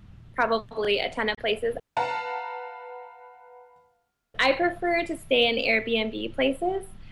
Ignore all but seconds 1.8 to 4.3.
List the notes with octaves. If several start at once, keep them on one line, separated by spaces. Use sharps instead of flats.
B4 F5 F#5 A5 A#5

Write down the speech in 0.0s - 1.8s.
probably a ton of places.